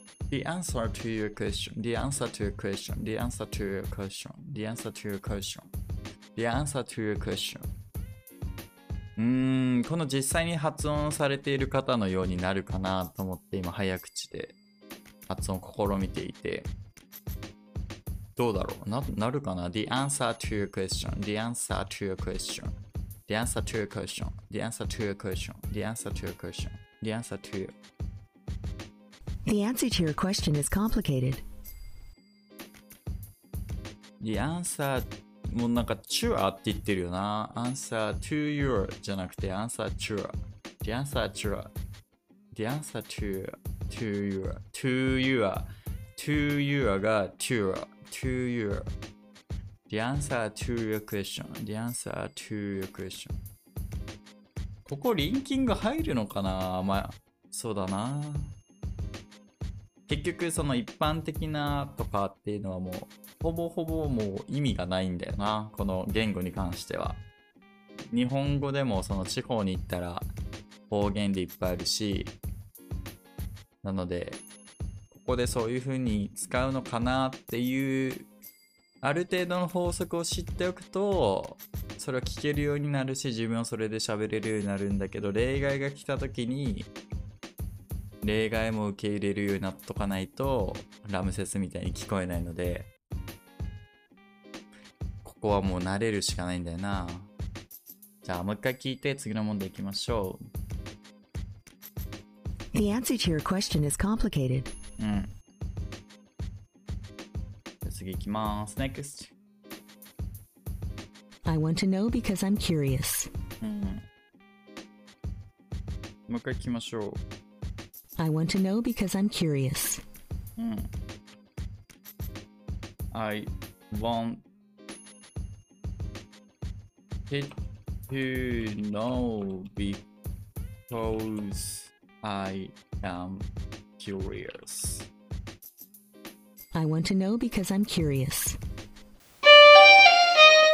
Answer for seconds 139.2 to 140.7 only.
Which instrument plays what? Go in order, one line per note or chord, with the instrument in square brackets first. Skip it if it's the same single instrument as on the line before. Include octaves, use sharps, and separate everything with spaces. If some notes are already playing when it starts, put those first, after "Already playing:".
[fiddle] D5
G5
F5
D#5